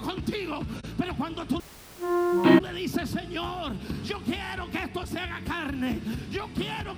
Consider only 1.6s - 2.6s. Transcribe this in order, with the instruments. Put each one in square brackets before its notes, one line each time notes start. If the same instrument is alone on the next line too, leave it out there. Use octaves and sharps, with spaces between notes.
[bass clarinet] F4
F#3
[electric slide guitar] C3 E4 D#5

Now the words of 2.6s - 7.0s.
le dices, Señor, yo quiero que esto se haga carne. Yo quiero